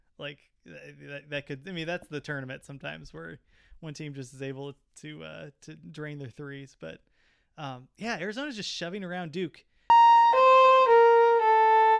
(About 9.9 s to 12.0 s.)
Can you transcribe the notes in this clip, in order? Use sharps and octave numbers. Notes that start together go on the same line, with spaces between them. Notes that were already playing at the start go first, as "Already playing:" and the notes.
Already playing: A#5
C5
A#4
A4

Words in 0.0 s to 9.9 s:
Like that, that could. I mean, that's the tournament sometimes where one team just is able to uh, to drain their threes. But um, yeah, Arizona's just shoving around Duke.